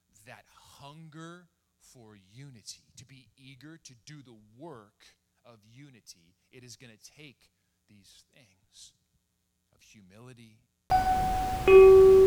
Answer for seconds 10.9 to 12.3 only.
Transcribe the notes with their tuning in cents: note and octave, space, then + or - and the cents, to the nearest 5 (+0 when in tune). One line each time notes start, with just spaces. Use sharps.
F#5 +20
G4 -45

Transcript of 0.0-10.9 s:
that hunger for unity, to be eager to do the work of unity, it is going to take these things of humility